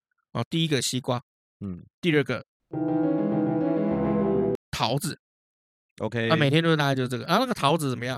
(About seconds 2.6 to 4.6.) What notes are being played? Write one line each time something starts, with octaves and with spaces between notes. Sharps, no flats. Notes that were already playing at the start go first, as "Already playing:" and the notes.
D#3 E3
D#3
C#4
G#3
D#3
D#3
C#4
G#3
C#2
C#2
G3
B2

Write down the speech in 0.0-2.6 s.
哦，第一个西瓜。嗯，第二个